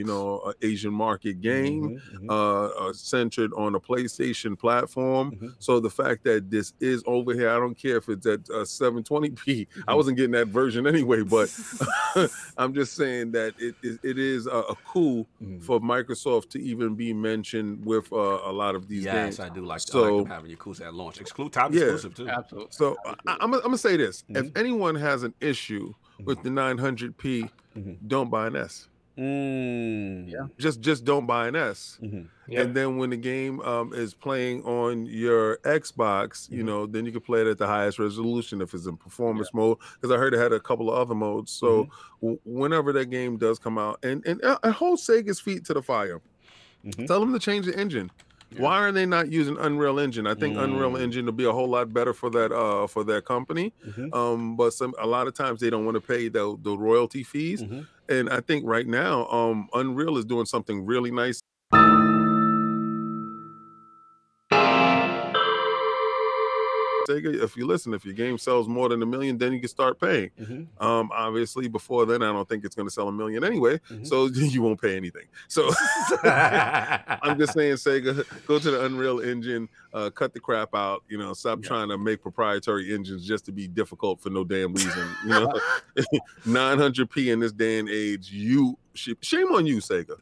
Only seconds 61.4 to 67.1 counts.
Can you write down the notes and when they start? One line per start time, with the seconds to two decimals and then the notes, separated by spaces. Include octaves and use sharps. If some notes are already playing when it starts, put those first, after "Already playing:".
61.73 A2 D#3 D#6 E6 A6
64.52 C2 F2 F4 G#4 A#4 D5 E5
65.35 A4 C5 B5 C6 D6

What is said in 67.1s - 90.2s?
Sega, if you listen, if your game sells more than a million, then you can start paying. Mhm. Um, obviously, before then, I don't think it's going to sell a million anyway, Mhm. so you won't pay anything. So I'm just saying, Sega, go to the Unreal Engine, uh, cut the crap out. You know, stop Yeah. trying to make proprietary engines just to be difficult for no damn reason. You know, 900p in this day and age, you shame on you, Sega.